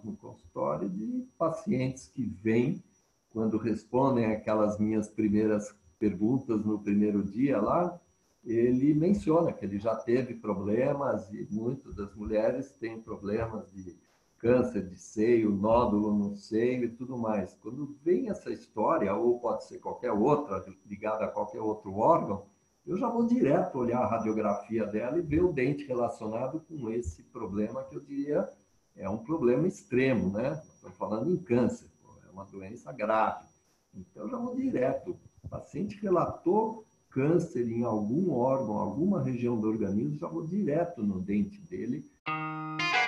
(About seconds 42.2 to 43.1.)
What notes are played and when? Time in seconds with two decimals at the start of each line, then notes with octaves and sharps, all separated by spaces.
42.27 D#3 D#6
42.80 F4
42.93 A#3 G#4 B4 D5 F#5